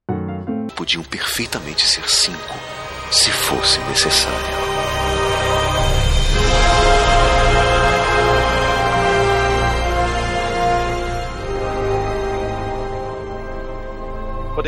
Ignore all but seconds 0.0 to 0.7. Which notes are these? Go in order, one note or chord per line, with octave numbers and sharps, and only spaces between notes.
F#2 D#3 A3 F#5
F5
A2 A3 C4 F5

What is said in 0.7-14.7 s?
podiam perfeitamente ser cinco, se fosse necessário. Quando